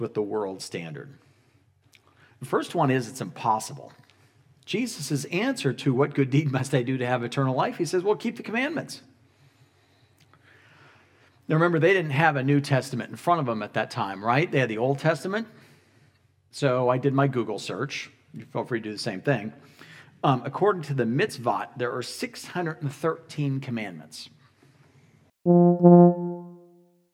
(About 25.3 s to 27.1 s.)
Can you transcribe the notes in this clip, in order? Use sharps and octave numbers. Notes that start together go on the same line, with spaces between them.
F3
F3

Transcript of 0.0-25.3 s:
with the world standard. The first one is it's impossible. Jesus' answer to what good deed must I do to have eternal life, he says, well, keep the commandments. Now remember, they didn't have a New Testament in front of them at that time, right? They had the Old Testament. So I did my Google search. You feel free to do the same thing. Um, according to the mitzvot, there are 613 commandments.